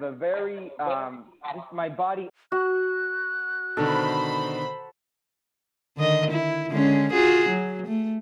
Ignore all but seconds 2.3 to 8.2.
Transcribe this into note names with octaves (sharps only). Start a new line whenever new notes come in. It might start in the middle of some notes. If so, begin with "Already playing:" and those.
F#4 F#6
B2 D3 D#3 A4 C5 B5
D3 D#3 D#5
E4
D3 G#3 C#4
F4 F#4 G#4
F#3
A3